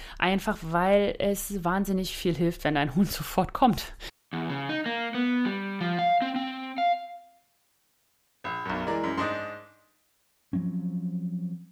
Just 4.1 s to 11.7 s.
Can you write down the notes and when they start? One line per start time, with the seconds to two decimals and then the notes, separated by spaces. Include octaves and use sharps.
4.33 E2
4.50 C#3
4.69 D#4
4.86 A#3
5.14 B3
5.45 G3
5.81 F3
5.99 F5
6.22 C4
6.36 C4
6.78 F5
8.44 A#1
8.66 B1 F#2
8.87 E3 G#3 A#4 D5
9.03 F#2
9.18 G#2 D4 D#4 C6
10.53 F3 F#3 C4 C#4